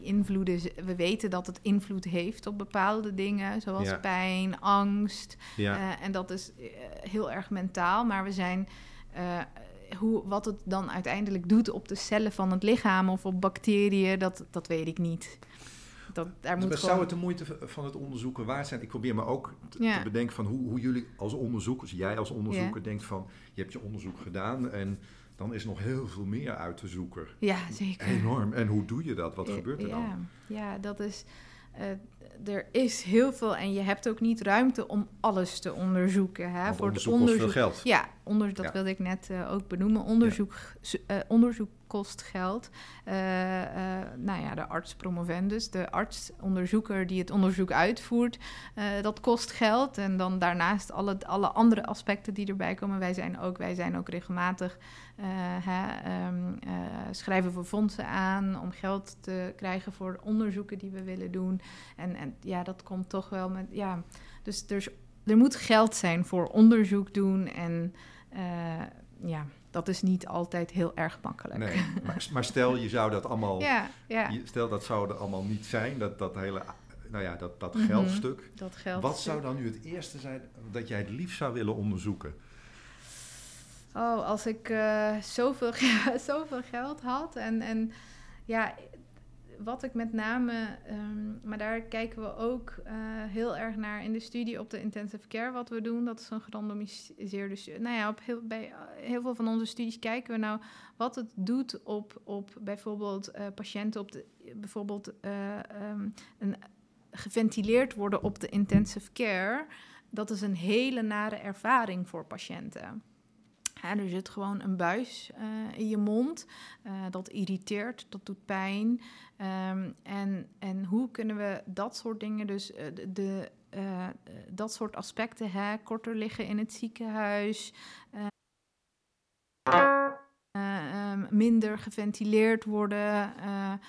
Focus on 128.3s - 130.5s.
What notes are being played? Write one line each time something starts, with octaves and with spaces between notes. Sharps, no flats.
C3
F3
C#4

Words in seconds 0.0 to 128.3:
invloeden... We weten dat het invloed heeft op bepaalde dingen. Zoals Ja. pijn, angst. Uh, en dat is heel erg mentaal. Maar we zijn... hoe, wat het dan uiteindelijk doet op de cellen van het lichaam of op bacteriën, dat, dat weet ik niet. Dat, daar moet Zou het de moeite van het onderzoeken waard zijn? Ik probeer me ook te, bedenken van hoe, hoe, jullie als onderzoekers, jij als onderzoeker, denkt van je hebt je onderzoek gedaan en dan is nog heel veel meer uit te zoeken. Ja, zeker. Enorm. En hoe doe je dat? Wat gebeurt er dan? Ja, dat is. Uh, er is heel veel en je hebt ook niet ruimte om alles te onderzoeken. Hè? Voor onderzoek het onderzoek. veel geld. Ja, onder, dat wilde ik net uh, ook benoemen. Onderzoek, uh, onderzoek kost geld. Uh, nou ja, de arts promovendus, de arts-onderzoeker die het onderzoek uitvoert, uh, dat kost geld. En dan daarnaast alle, alle andere aspecten die erbij komen. Wij zijn ook, wij zijn ook regelmatig, hè, um, schrijven we fondsen aan om geld te krijgen voor onderzoeken die we willen doen. En, en ja, dat komt toch wel met, ja, dus er, er moet geld zijn voor onderzoek doen en ja, dat is niet altijd heel erg makkelijk. Nee, maar, maar stel je zou dat allemaal, ja, ja. stel dat zou er allemaal niet zijn, dat, dat hele, nou ja, dat, dat mhm, geldstuk. Dat geldstuk. Wat zou dan nu het eerste zijn dat jij het liefst zou willen onderzoeken? Oh, als ik uh, zoveel, zoveel geld had en, en ja, wat ik met name, ehm, maar daar kijken we ook uh, heel erg naar in de studie op de intensive care wat we doen. Dat is een gerandomiseerde studie. Nou ja, op heel, bij heel veel van onze studies kijken we nou wat het doet op, op bijvoorbeeld uh, patiënten op de, bijvoorbeeld um, een, geventileerd worden op de intensive care. Dat is een hele nare ervaring voor patiënten. Er zit gewoon een buis uh, in je mond. Uh, dat irriteert, dat doet pijn. Um, en, en hoe kunnen we dat soort dingen, dus uh, de, dat soort aspecten, hè, korter liggen in het ziekenhuis,